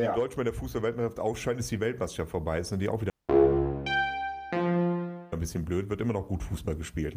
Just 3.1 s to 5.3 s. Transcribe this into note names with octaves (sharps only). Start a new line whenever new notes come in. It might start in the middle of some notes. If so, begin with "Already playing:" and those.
C#2
G5
F3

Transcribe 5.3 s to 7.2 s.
ein bisschen blöd. Wird immer noch gut Fußball gespielt,